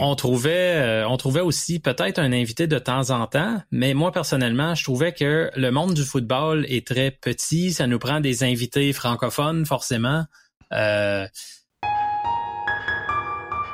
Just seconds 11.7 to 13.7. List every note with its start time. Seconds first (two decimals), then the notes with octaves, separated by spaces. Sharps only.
11.83 G#5
12.24 A#5
12.67 G#6
12.88 G#6
13.09 D6
13.52 D6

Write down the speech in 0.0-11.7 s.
On, trouvait, euh, on trouvait aussi peut-être un invité de temps en temps, mais moi personnellement, je trouvais que le monde du football est très petit, ça nous prend des invités francophones forcément. Euh,